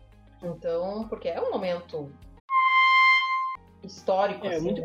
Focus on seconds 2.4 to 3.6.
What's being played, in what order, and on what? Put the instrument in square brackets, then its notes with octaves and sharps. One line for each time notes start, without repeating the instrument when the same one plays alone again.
[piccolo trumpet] C6